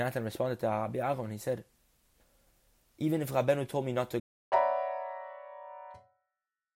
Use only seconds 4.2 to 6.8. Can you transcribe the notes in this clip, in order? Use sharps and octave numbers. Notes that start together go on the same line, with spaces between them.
C#5 D5 E5 F#5 A#5 B5